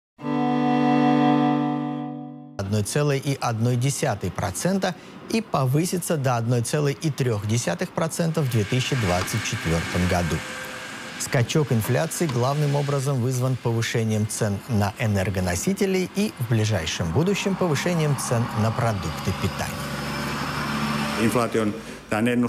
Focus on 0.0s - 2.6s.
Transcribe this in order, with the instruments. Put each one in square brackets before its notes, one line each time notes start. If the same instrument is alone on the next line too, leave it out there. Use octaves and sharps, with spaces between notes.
[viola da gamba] D3 B3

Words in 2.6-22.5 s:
1,1% и повысится до 1,3% в 2024 году. Скачок инфляции главным образом вызван повышением цен на энергоносители и в ближайшем будущем повышением цен на продукты питания. Inflaation